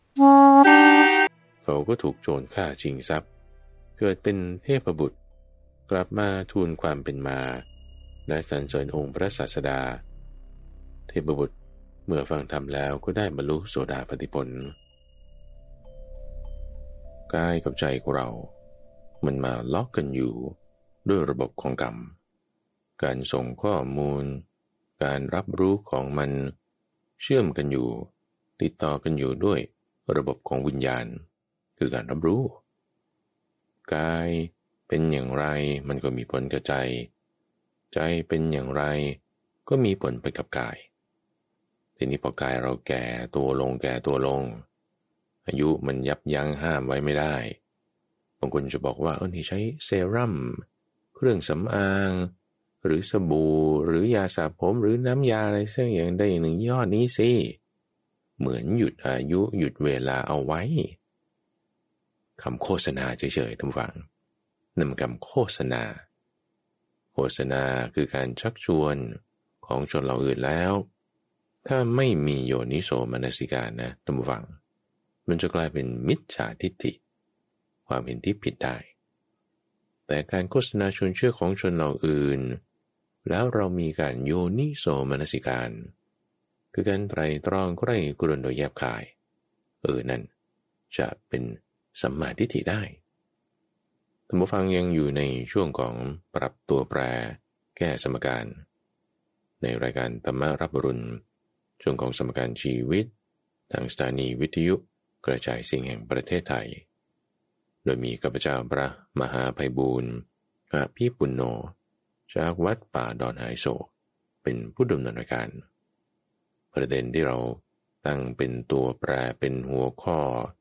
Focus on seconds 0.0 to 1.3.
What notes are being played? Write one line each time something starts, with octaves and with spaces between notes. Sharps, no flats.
C#4
D4 D#4 F#4 G4